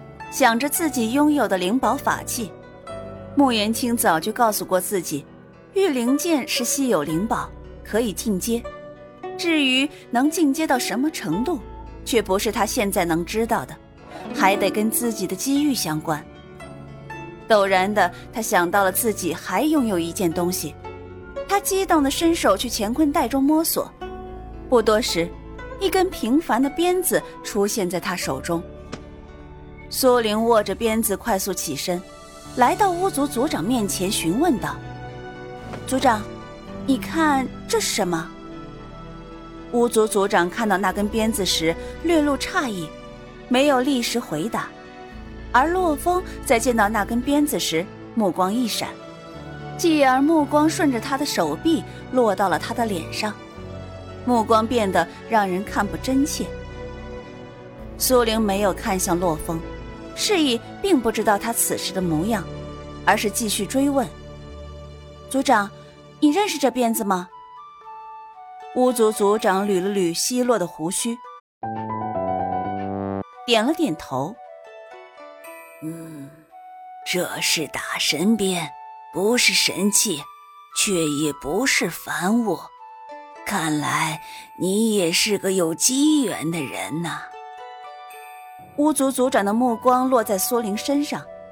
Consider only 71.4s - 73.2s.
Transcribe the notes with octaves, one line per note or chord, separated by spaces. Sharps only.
A2 G5
A5
B5
F#5
F#2 E5
F#5
G5
F#5
G2 F#5